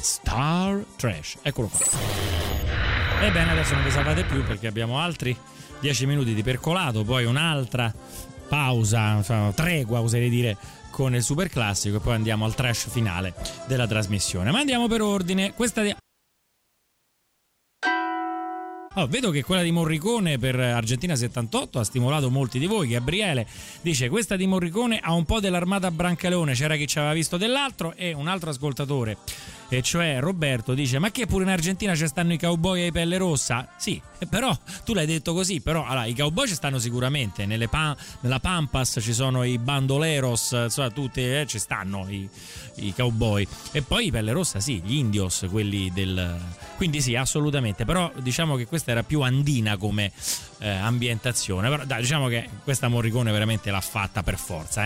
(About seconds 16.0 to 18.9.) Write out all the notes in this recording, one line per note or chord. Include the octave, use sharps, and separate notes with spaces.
E4 F#4 G6